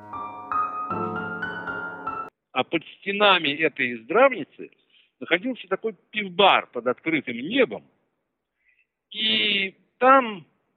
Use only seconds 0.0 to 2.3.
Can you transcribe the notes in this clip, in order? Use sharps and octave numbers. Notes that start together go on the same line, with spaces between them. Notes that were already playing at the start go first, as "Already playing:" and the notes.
Already playing: G#2
D6
D#6
G#2 F3 A3 E6
F6
F#6
F6
E6